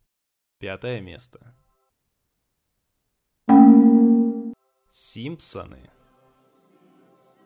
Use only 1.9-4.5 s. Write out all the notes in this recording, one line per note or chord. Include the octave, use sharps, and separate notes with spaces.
A3 A#3 C#4 G5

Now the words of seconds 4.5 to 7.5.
Симпсоны.